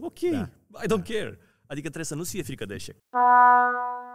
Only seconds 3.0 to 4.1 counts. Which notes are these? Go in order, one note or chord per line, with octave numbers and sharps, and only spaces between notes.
B3